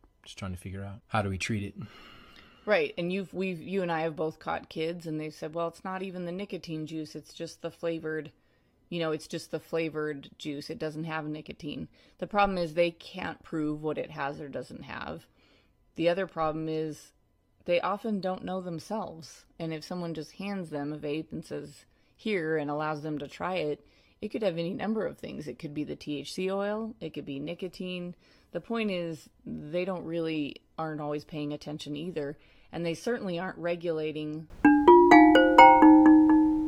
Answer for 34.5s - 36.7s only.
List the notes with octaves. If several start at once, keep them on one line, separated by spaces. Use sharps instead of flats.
D4
F4
D#4 F5 G#5
C5
C5 G5 A#5
D#4
D#4
D#4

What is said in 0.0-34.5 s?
just trying to figure out how do we treat it. Right and you've we've you and I have both caught kids and they've said well it's not even the nicotine juice it's just the flavored you know it's just the flavored juice it doesn't have nicotine. The problem is they can't prove what it has or doesn't have. The other problem is they often don't know themselves. And if someone just hands them a vape and says, here, and allows them to try it, it could have any number of things. It could be the THC oil, it could be nicotine. The point is, they don't really aren't always paying attention either. and they certainly aren't regulating.